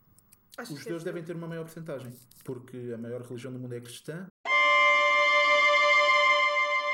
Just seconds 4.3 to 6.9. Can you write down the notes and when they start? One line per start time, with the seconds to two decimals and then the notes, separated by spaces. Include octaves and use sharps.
4.47 D5 C6